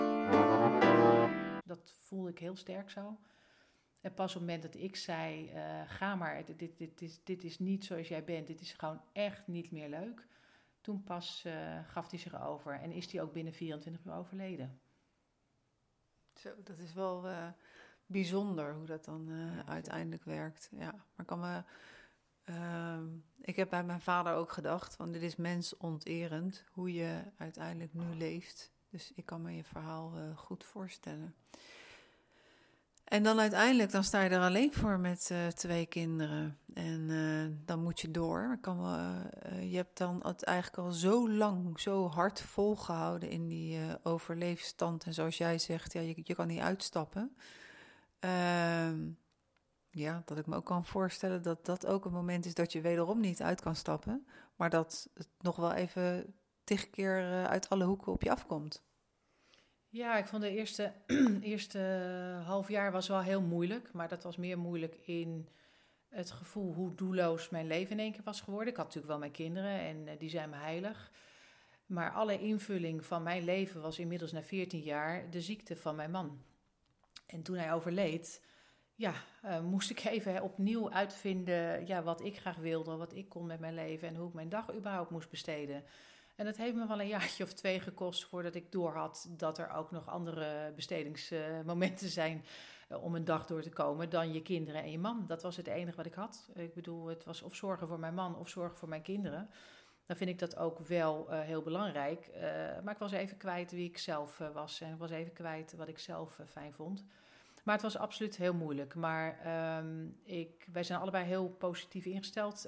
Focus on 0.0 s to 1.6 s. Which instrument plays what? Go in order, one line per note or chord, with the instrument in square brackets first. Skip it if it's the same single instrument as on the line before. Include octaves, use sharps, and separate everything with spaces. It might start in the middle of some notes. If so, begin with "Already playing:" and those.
Already playing: [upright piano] A3 D4 F4
[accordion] G2
[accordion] G#2 [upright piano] A3 D4 F4
[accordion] A2
A#2
C3
B2
[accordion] A#2 [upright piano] D#3 G3 B3 E4 G4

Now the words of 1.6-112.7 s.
Dat voelde ik heel sterk zo. En pas op het moment dat ik zei: uh, ga maar, dit, dit, dit, is, dit is niet zoals jij bent, dit is gewoon echt niet meer leuk. Toen pas uh, gaf hij zich over en is hij ook binnen 24 uur overleden. Zo, dat is wel uh, bijzonder hoe dat dan ja, uiteindelijk werkt. Ja, maar kan. Ehm, ik heb bij mijn vader ook gedacht: van dit is mensonterend hoe je uiteindelijk nu leeft. Dus ik kan me je verhaal goed voorstellen. En dan uiteindelijk, dan sta je er alleen voor met uh, twee kinderen. En uh, dan moet je door. Kan uh, je hebt dan het eigenlijk al zo lang, zo hard volgehouden in die overleefstand. En zoals jij zegt, ja, je, je kan niet uitstappen. Ehm, ja, dat ik me ook kan voorstellen dat dat ook een moment is dat je wederom niet uit kan stappen. Maar dat het nog wel even tig keer uit alle hoeken op je afkomt. Ja, ik vond de eerste, eerste half jaar was wel heel moeilijk. Maar dat was meer moeilijk in het gevoel hoe doelloos mijn leven in één keer was geworden. Ik had natuurlijk wel mijn kinderen en uh, die zijn me heilig. Maar alle invulling van mijn leven was inmiddels na 14 jaar de ziekte van mijn man. En toen hij overleed, ja, uh, moest ik even opnieuw uitvinden ja, wat ik graag wilde, wat ik kon met mijn leven en hoe ik mijn dag überhaupt moest besteden. En dat heeft me wel een jaartje of twee gekost voordat ik doorhad dat er ook nog andere bestedingsmomenten zijn eh, om een dag door te komen dan je kinderen en je man. Dat was het enige wat ik had. Ik bedoel, het was of zorgen voor mijn man of zorgen voor mijn kinderen. Dan vind ik dat ook wel uh, heel belangrijk. Uh, maar ik was even kwijt wie ik zelf was en ik was even kwijt wat ik zelf fijn vond. Maar het was absoluut heel moeilijk. Maar um, ik, wij zijn allebei heel positief ingesteld.